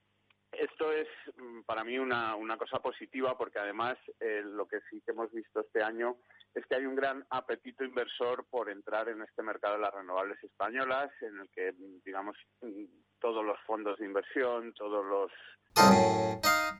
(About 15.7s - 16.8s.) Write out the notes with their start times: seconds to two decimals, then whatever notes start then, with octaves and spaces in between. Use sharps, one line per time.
15.76 C2 A2 D#4 F4 A4 D#6
15.88 F#2 A2
16.44 D#4 D#5 F5